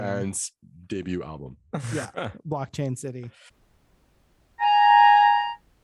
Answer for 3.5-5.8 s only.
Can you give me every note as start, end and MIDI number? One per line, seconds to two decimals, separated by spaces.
4.60 5.51 80
4.60 5.51 82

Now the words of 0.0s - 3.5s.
band's debut album Yeah. blockchain city.